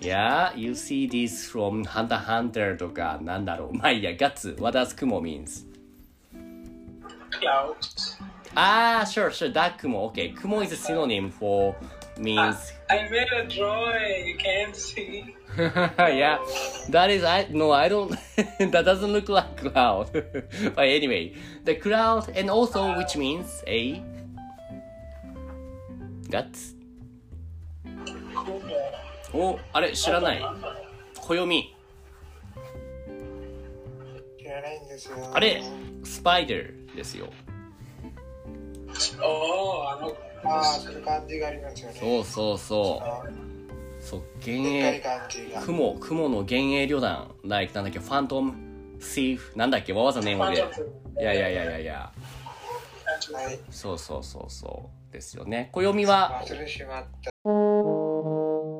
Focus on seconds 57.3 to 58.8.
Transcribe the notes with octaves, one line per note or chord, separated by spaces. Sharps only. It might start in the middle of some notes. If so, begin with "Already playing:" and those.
G#3
D#3
D#3